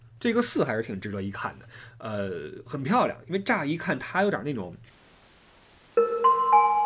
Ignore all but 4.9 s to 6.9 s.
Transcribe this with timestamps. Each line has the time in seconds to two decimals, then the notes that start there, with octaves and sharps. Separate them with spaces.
5.97 A#4
6.24 C6
6.53 G#5